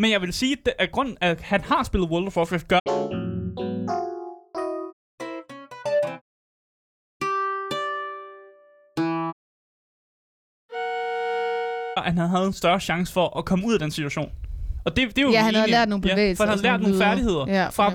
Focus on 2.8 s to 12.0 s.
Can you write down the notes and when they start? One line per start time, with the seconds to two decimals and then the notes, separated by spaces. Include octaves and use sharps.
2.86 D3 G#3 C#4 F4 F#4 A4
3.11 F2 A2 F#3
3.57 G#2 F#3 B3
3.88 F4 F#4 G#4
4.55 E4 F#4 D#5
5.20 E4 A#4 C5
5.49 C#4
5.71 B4
5.85 G#3 D5 A5
6.03 E3 C4
7.21 G4
7.71 D5
8.97 E3
10.71 A#4 F#5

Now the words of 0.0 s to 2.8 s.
Men jeg vil sige, at, at grunden, at han har spillet World of Warcraft, gør,